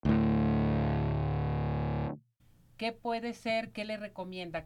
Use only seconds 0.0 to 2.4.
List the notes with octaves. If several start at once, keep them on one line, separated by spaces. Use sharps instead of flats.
D2 A2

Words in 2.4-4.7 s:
¿Qué puede ser? ¿Qué le recomienda?